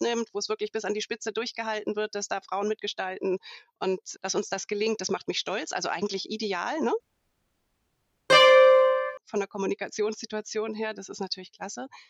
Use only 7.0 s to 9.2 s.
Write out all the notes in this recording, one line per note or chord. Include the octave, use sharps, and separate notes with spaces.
C5 D5